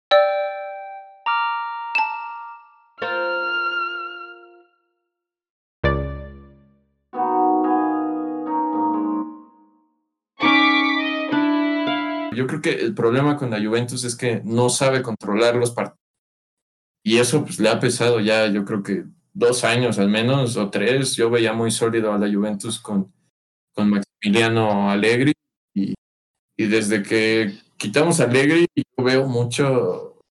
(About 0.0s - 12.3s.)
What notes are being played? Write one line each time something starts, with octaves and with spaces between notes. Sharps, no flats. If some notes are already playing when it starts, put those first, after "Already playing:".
D5 G5 E6
A#5 D6 F6
A5 E7
F4 A#4 C5 F6
C#2 D5
D#3 B3 F#4
B3 D#5 F5 G#5
C#4 D#4
G#2 A#3 D#4
G#3
C#4 D#4 C#6 D6 B6
D#5
D4 E4
F5